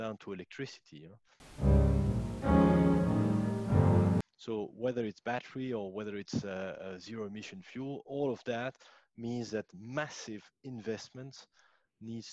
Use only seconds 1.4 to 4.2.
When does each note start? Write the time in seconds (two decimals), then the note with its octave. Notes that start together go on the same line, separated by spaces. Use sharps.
1.61 C#2 G#2 G3
2.04 A#1
2.44 G#1 D#2 D#3 F3 G#3 C#4
3.03 A2 D#3 G3
3.67 G1 F2 A#2 D3 G3 A#3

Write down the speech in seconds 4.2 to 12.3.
So whether it's battery or whether it's a, a zero emission fuel, all of that means that massive investments needs